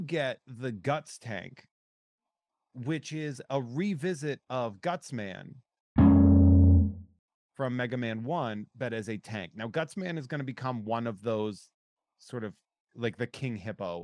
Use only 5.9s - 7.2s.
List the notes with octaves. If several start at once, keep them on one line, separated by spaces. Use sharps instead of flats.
F2 G#3 A#3 C#4